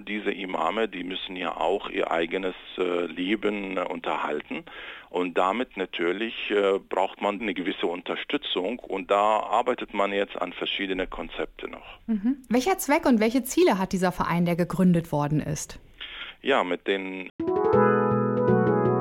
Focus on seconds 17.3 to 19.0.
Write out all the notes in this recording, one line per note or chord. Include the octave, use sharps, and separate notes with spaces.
E4
F#4
G#4
A4
B2 G#3 G#4 B4
B2 G#3
B4
B2 F#3 A3 F#4 A4
E4 G#4
B2 F#4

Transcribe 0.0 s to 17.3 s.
diese Imame, die müssen ja auch ihr eigenes Leben unterhalten. Und damit natürlich äh, braucht man eine gewisse Unterstützung. Und da arbeitet man jetzt an verschiedene Konzepte noch. Mhm. Welcher Zweck und welche Ziele hat dieser Verein, der gegründet worden ist? Ja, mit, den,